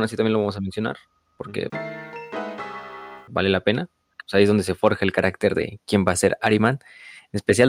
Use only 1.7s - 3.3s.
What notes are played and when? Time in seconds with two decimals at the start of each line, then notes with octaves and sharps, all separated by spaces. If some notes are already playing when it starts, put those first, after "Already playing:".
1.72 D#3 A3 E4 A6 C7
2.13 A#4 E7
2.32 G#3 A3 D#4 E4 B4 F#5
2.58 C2 G#4 C#6 E6 B6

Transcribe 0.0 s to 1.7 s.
así también lo vamos a mencionar porque